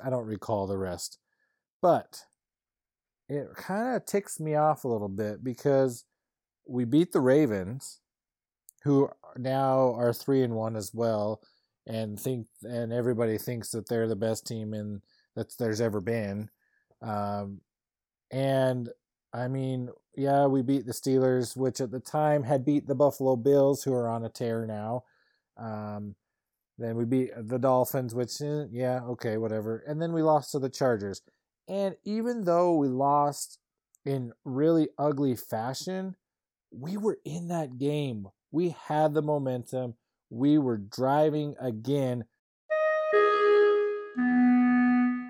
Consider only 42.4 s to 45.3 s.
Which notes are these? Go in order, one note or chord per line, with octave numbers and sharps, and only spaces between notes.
D#5
G#4
B3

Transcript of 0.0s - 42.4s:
I don't recall the rest. But it kind of ticks me off a little bit because we beat the Ravens, who now are three and one as well, and think and everybody thinks that they're the best team in that there's ever been. Um, and I mean, yeah, we beat the Steelers, which at the time had beat the Buffalo Bills, who are on a tear now. Um, then we beat the Dolphins, which, eh, yeah, okay, whatever. And then we lost to the Chargers. And even though we lost in really ugly fashion, we were in that game. We had the momentum. We were driving again,